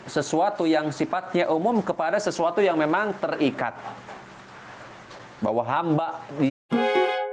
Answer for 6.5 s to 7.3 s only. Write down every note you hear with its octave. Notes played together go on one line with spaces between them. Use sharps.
A#3 G#4 C5 F#5
F#4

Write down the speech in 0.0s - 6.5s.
sesuatu yang sifatnya umum kepada sesuatu yang memang terikat. Bahwa hamba di